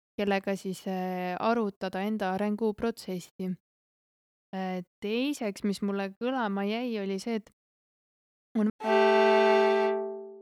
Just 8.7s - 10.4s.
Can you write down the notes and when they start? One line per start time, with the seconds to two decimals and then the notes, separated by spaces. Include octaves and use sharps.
8.82 A3 G4